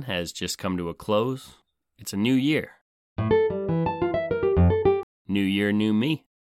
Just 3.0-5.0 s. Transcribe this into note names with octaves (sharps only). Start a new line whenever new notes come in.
A2
A4
G3
E3
A5
F4
E5
A#4
G4
F2
A4
G4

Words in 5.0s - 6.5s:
New year, new me,